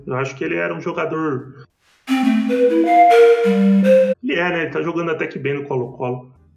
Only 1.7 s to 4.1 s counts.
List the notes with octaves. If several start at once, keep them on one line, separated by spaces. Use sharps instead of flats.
C4
A3
B4
E4
F5
A#4
G3
C5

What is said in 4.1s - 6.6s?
Ele é, né? Ele tá jogando até que bem no Colo-Colo.